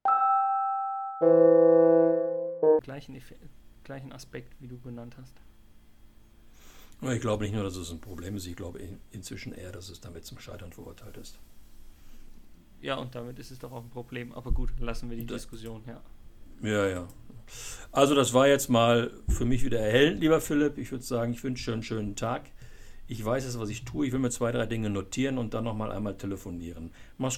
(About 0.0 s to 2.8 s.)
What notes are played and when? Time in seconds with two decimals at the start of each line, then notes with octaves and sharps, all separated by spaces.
0.05 G5 E6
1.22 E3 C5
2.62 D#3